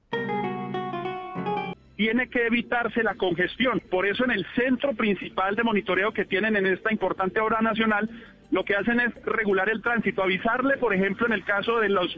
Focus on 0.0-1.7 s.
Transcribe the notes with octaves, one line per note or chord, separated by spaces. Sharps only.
C#2 B2 G3 A#4
G#4
F#4
F#4
F4
F#4
F2 C#3 F#3 A3
G#4
G4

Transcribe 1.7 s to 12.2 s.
tiene que evitarse la congestión. Por eso en el centro principal de monitoreo que tienen en esta importante obra nacional, lo que hacen es regular el tránsito, avisarle, por ejemplo, en el caso de los,